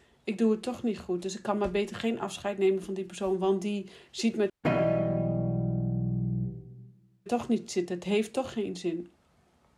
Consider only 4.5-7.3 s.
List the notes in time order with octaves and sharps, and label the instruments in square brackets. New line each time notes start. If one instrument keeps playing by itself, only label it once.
[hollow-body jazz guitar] B1 B2 E3 G3 D#5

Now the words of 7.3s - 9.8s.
toch niet zitten. Het heeft toch geen zin.